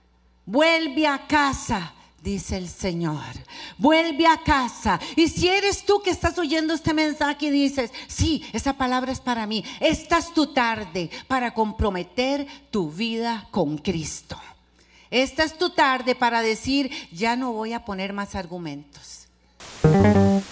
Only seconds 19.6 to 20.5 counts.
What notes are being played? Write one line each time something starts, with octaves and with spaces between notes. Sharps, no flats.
G2 D#3
G3
G2 G#3
G2 G3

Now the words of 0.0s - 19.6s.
Vuelve a casa, dice el Señor. Vuelve a casa. Y si eres tú que estás oyendo este mensaje y dices, sí, esa palabra es para mí, esta es tu tarde para comprometer tu vida con Cristo. Esta es tu tarde para decir, ya no voy a poner más argumentos,